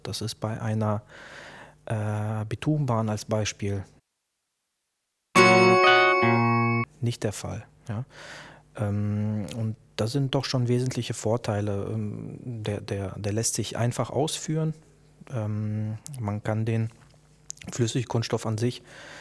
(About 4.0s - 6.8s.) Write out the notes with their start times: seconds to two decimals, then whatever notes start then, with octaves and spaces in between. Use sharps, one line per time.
5.36 A#2 F#3 C#4 F4 F#4 C#6 C#7
5.84 D#5 F#5
6.23 A#2